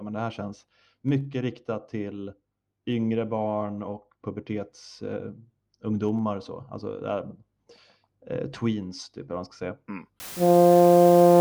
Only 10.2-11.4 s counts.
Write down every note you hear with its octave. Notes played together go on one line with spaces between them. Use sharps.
F3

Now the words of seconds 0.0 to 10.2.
Men det här känns mycket riktat till yngre barn och pubertetsungdomar eh, ungdomar och så. Alltså eh, tweens, typ, vad man ska säga.